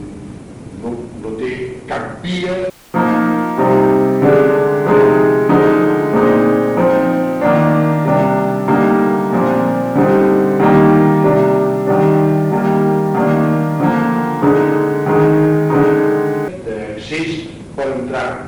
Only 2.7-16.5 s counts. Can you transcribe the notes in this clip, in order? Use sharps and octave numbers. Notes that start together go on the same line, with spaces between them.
F3 A#3 D#4
C3 G3 C4 D#4
D3 G#3 D4
C3 F3 G#3 D#4
D3 F3 G#3 D#4
A#2 G#3 C4 D#4
F3 C4 D#4
D#3 A#3 D4
C3 G3 D4
D3 G3 A#3 D#4
A#2 F3 C4
D3 G3 C4 D#4
D#3 G3 A#3 D#4
C3 G3 D4
D#3 G3 D4
D#3 G3 A#3
D#3 A#3 D4
D3 F3 A#3
D3 G#3 D#4
D#3 G#3 D#4
D3 G#3 D#4